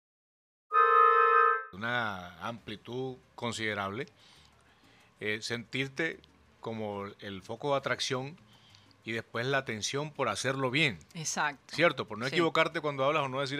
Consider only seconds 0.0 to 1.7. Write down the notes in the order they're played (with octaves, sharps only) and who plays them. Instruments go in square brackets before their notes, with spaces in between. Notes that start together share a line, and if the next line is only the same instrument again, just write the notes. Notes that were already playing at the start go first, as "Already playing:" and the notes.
[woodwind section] A4 A#4 C5 D#6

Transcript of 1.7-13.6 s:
una amplitud considerable, eh, sentirte como el foco de atracción y después la atención por hacerlo bien. Exacto. ¿Cierto? Por no Sí. equivocarte cuando hablas o no decir